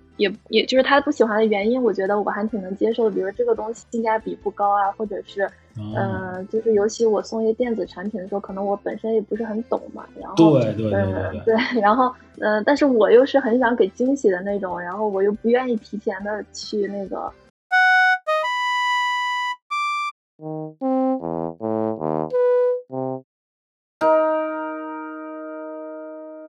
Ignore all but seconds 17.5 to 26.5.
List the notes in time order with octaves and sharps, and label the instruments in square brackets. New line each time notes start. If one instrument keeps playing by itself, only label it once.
[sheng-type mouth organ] F#5
D#5
B5
D6
[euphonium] D#3
C4
E2
A2
D#2
B4
C3
[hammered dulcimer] D#4 A#4